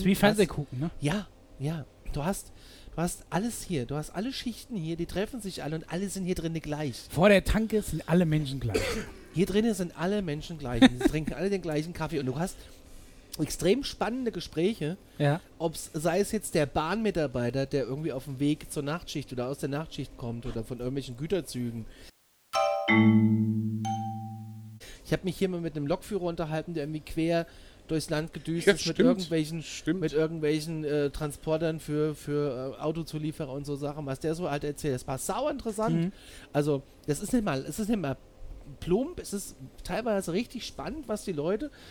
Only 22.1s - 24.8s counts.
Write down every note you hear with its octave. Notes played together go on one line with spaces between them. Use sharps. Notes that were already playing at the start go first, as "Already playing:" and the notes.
D5 E5 G5 C6 D#6 E6
A2 G#3 A3 E4
G5